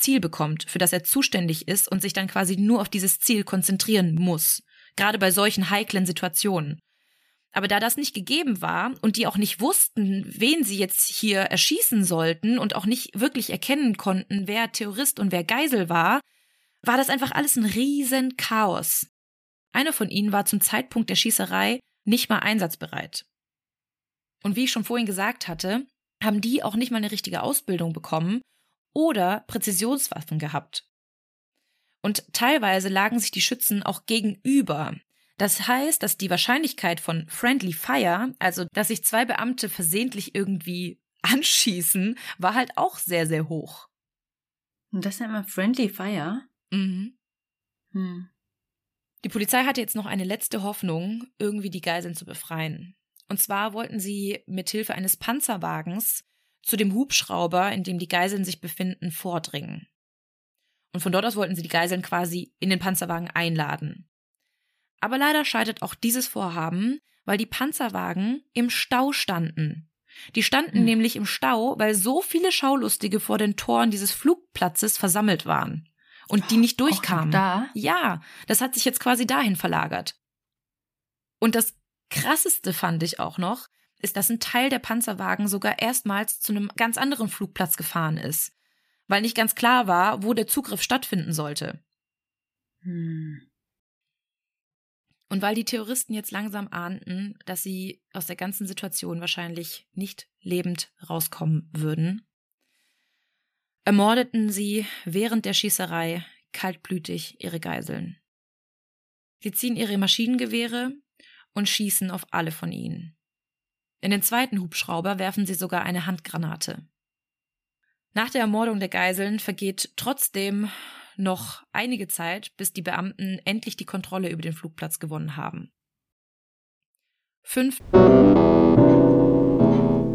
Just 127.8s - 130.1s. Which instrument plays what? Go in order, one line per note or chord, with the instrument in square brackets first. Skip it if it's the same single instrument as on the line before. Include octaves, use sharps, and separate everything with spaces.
[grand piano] C2 B2 G3 [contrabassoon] F#3
[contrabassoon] C3
G2
E2
[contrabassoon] F#2 [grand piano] C3 E3 B3 D4
[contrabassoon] F#2
[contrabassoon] E2 [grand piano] C3 E3 A3